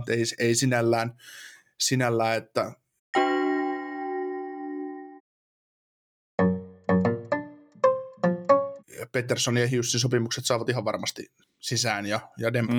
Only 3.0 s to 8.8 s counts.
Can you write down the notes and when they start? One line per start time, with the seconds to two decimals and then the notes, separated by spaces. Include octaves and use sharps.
3.14 D4 F#4 G5 A#6
6.39 F#2
6.89 F#2
7.05 A#2
7.32 D4
7.84 C5
8.24 F3
8.50 C#4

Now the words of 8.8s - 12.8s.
Peterson ja Hughesin sopimukset saavat ihan varmasti sisään ja, ja